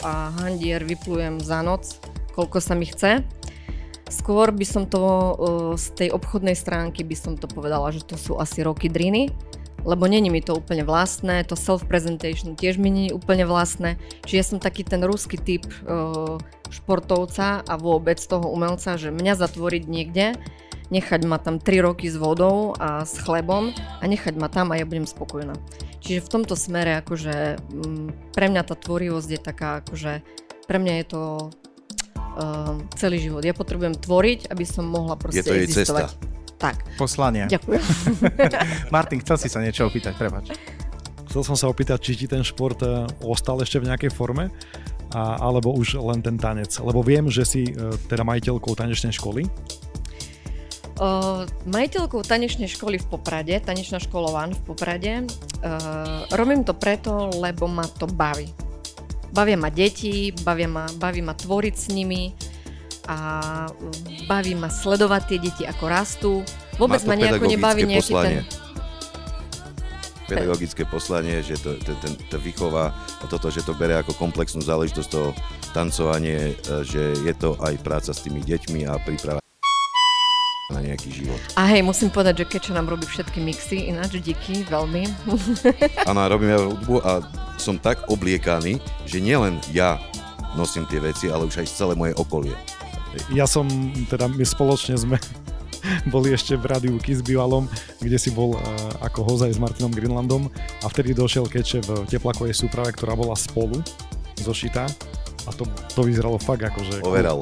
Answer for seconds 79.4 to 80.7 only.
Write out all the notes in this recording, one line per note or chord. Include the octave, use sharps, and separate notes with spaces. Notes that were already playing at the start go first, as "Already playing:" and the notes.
C#6
B5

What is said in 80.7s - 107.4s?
na nejaký život. A hej, musím povedať, že Kečo nám robí všetky mixy, ináč díky, veľmi. Áno, robím ja hudbu a som tak obliekaný, že nielen ja nosím tie veci, ale už aj celé moje okolie. Ja som, teda my spoločne sme boli ešte v rádiu Kiss bývalom, kde si bol uh, ako hozaj s Martinom Greenlandom a vtedy došiel Keče v teplakovej súprave, ktorá bola spolu zošitá a to, to vyzeralo fakt akože... Overal.